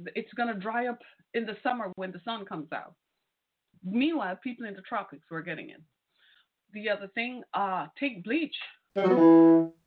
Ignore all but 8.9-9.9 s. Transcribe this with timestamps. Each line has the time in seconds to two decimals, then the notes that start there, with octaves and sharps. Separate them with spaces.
8.96 G3
9.03 F#3
9.10 B3
9.17 E3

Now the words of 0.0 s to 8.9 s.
it's going to dry up in the summer when the sun comes out. Meanwhile, people in the tropics were getting it. The other thing, uh, take bleach.